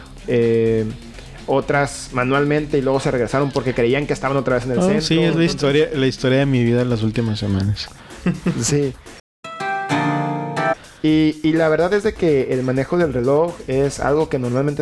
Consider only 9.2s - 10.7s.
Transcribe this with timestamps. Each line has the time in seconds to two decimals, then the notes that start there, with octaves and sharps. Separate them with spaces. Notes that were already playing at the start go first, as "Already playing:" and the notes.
9.44 E5
9.60 G4 C5
9.89 A#2 D3 F3 D4 D#4 G#4
10.56 E3 D4 G4 A4